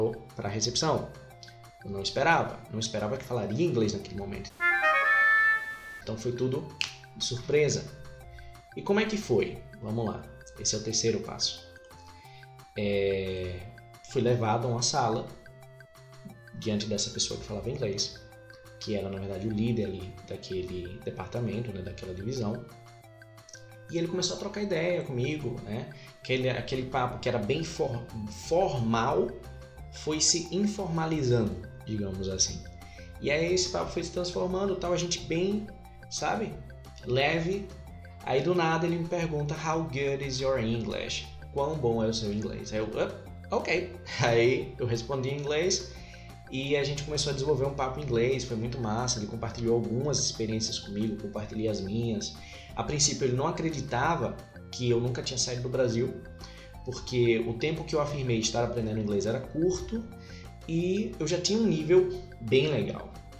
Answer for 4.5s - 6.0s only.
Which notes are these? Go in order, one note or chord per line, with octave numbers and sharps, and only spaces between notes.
F4
G5
D#5
C#5
A4